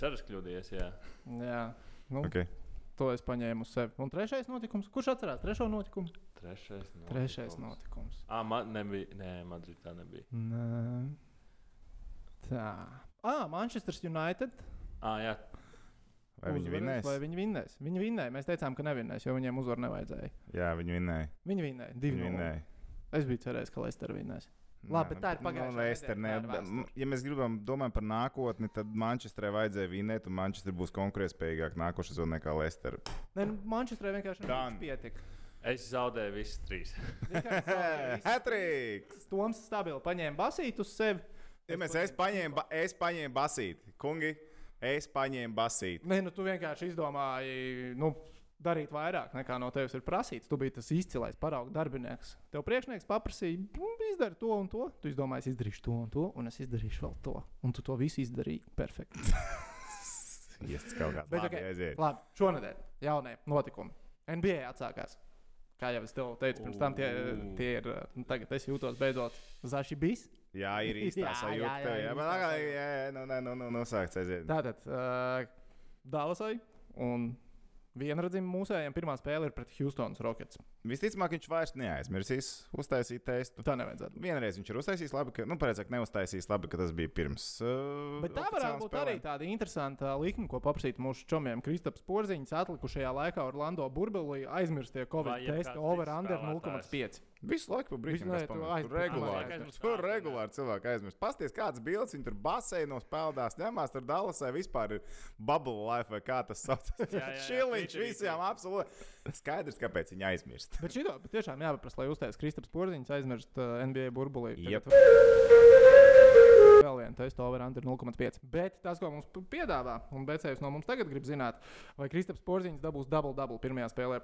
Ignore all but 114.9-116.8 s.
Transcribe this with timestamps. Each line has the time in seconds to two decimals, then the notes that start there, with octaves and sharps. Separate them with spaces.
114.91 C#5
115.00 C5
115.07 A#4
115.50 A#4
115.71 C5
115.83 C5
115.92 C#5
116.14 C5
116.34 A#4
116.56 G#4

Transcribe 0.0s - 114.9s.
arī esmu kļūdījies, jā. Jā, nu, Okay. to es paņēmu uz sevi. Un trešais notikums, kurš atcerās trešo notikumu? Trešais notikums. Trešais notikums. Ah, man nebija. Nē, Madridā nebija. Nē. Tā. Ah, Manchester United. Ah, jā. Vai viņi vinnēs? Vai viņi vinnēs? Viņi vinnēja. Mēs teicām, ka nevinnēs, jo viņiem uzvaru nevajadzēja. Jā, viņi vinnēja. Viņi vinnēja. Viņi Divi vinnēja. Es biju cerējis, ka Leicester vinnēs. Labi, bet tā ir pagājušā Nu, ne, tā ir bet, vēsture. ja mēs gribam domāt par nākotni, tad Manchesterē vajadzēja vinnēt, un Manchester būs konkurētspējīgāk nākošais sezonā nekā Leicester. Nē, nu, Manchesterē vienkārši nepietika. Es zaudēju visas trīs. Hatriks! Toms stabili paņēma basītu uz sevi. Ja mēs es paņēmu, ba- es paņēmu basīti, kungi, es paņēmu basīti. Nē, nu tu vienkārši izdomāji. Nu, Darīt vairāk nekā no tevis ir prasīts. Tu biji tas izcilais parauga darbinieks. Tev priekšnieks paprasīja, nu, izdari to un to. Tu izdomāji, es izdarīšu to un to, un es izdarīšu vēl to. Un tu to visu izdarīji perfekti. Iests kaut kāds Bet, labi okay, aiziet. labi, šonadēļ jaunie notikumi. NBA atsākās. Kā jau es tev teicu, pirms tam tie, tie ir. Nu, tagad es jūtos beidzot zaši bijis. Jā, ir īstā Jā, sajūta. jā, jā, ir Jā, īstā bet tā jā, jā, nu, nu, nu, nu, sākts aiziet. Tātad uh, Dālasai un vienradzim mūsējiem pirmā spēle ir pret Houstonas Rockets. Visticamāk, viņš vairs neaizmirsīs uztaisīt testu. Tā nevajadzētu. Vienreiz viņš ir uztaisījis labi, ka, nu, pareizāk, neuztaisījis labi, ka tas bija pirms. Uh, Bet tā varētu būt arī tāda interesanta likme, ko paprasīt mūsu čomiem. Kristaps Porziņš atlikušajā laikā Orlando burbulī aizmirstie Covid cits over-under spēlētājs. 0,5. Visu laiku pa brīdim pamēģina. Tur aizmirsti. regulāri. Aizmirsti. Tur regulāri cilvēki aizmirst. Pasties, kāds bildes viņi tur baseinos peldās, ņemās tur Dallasai vispār ir bubble life vai kā tas sauc. Twitterī. visiem absolūti. Skaidrs, kāpēc viņi aizmirst. Bet šito bet tiešām jāpaprasa, lai uztais Kristaps Porziņš aizmirst uh, NBA burbulī. Tagad